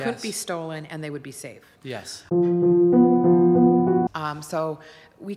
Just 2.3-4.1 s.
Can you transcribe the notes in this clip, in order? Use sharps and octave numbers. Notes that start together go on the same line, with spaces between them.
F3
F3
B3
F3
B3
F#4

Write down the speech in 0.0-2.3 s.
couldn't Mm. Be stolen and they would be safe. Yes.